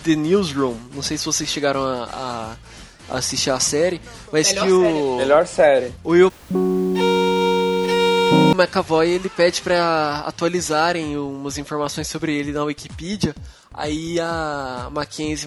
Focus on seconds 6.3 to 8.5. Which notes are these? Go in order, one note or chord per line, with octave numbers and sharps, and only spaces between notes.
F#3 C#4 F#4
A#4
A#4
D#3 F#3 C4 D#4